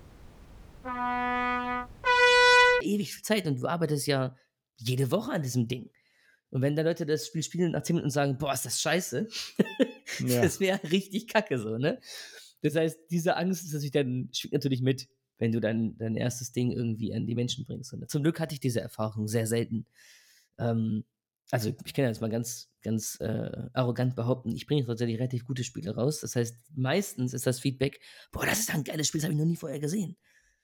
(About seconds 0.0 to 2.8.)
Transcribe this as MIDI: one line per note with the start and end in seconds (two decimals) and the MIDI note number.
0.87 1.80 59
2.06 2.78 71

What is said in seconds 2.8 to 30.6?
ewig viel Zeit und du arbeitest ja jede Woche an diesem Ding. Und wenn da Leute das Spiel spielen nach 10 Minuten sagen, boah, ist das scheiße, Ja. das wäre richtig kacke so, ne? Das heißt, diese Angst ist natürlich dann, schwingt natürlich mit, wenn du dann dein erstes Ding irgendwie an die Menschen bringst. Und zum Glück hatte ich diese Erfahrung sehr selten. Ähm, also ich kann jetzt mal ganz, ganz äh, arrogant behaupten, ich bringe tatsächlich relativ gute Spiele raus. Das heißt, meistens ist das Feedback, boah, das ist ein geiles Spiel, das habe ich noch nie vorher gesehen.